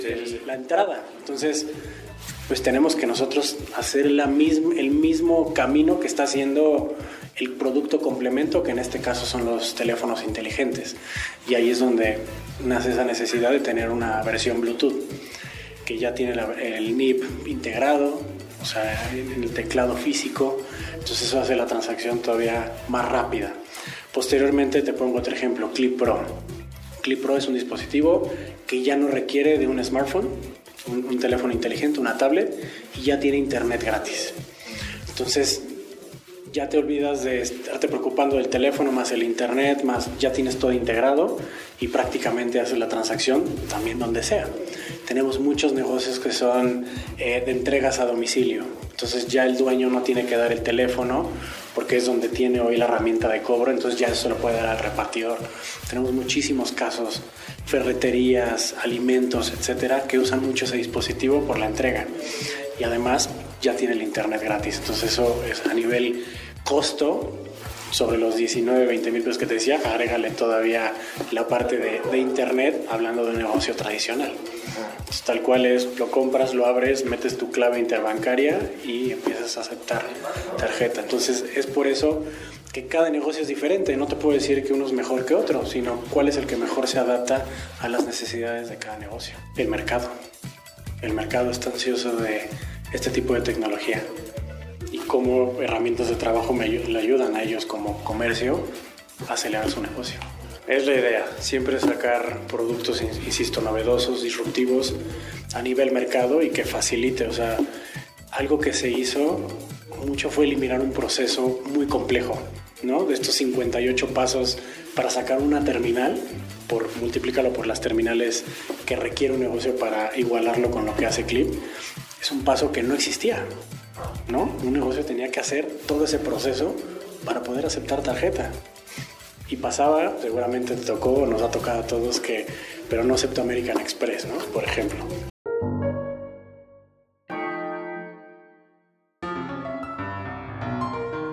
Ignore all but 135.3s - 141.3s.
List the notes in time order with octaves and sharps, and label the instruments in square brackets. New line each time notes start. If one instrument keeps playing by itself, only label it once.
[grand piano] A#4
G1
C#5
[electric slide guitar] F3 A3 [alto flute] D#4 [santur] G5 C#6
[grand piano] F3
C3
C#4
E5
E6
G2
C2
G#1
B1
C6
A#4
D#3